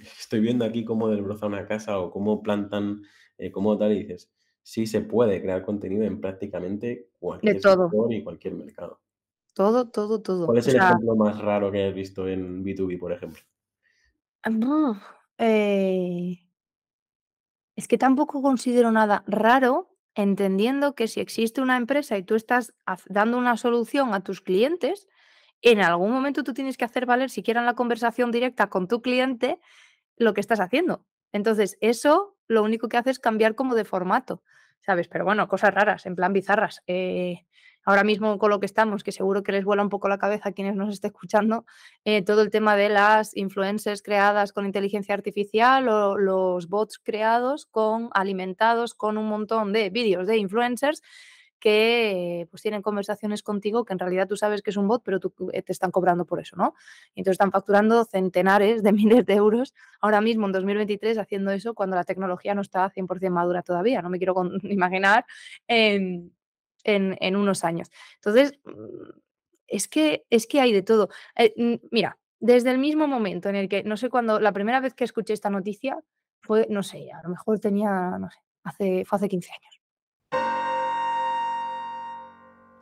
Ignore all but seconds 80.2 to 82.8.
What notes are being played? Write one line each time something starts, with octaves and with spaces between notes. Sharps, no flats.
F#1 C5 A#5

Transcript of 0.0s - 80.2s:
Estoy viendo aquí cómo desbroza una casa o cómo plantan, eh, cómo tal, y dices, sí se puede crear contenido en prácticamente cualquier sector y cualquier mercado. Todo, todo, todo. ¿Cuál es el ejemplo más raro que has visto en B2B, por ejemplo? Eh, es que tampoco considero nada raro, entendiendo que si existe una empresa y tú estás dando una solución a tus clientes, en algún momento tú tienes que hacer valer, siquiera en la conversación directa con tu cliente, lo que estás haciendo. Entonces, eso lo único que hace es cambiar como de formato, ¿sabes? Pero bueno, cosas raras, en plan bizarras. Eh, ahora mismo con lo que estamos, que seguro que les vuela un poco la cabeza a quienes nos estén escuchando, eh, todo el tema de las influencers creadas con inteligencia artificial o los bots creados con alimentados con un montón de vídeos de influencers que pues tienen conversaciones contigo que en realidad tú sabes que es un bot, pero tú, eh, te están cobrando por eso, ¿no? entonces están facturando centenares de miles de euros ahora mismo en 2023 haciendo eso cuando la tecnología no está 100% madura todavía. No me quiero imaginar en, unos años. Entonces, mm, es que, es que hay de todo. Eh, mira, desde el mismo momento en el que, no sé cuándo, la primera vez que escuché esta noticia fue, no sé, a lo mejor tenía, no sé, hace, fue hace 15 años.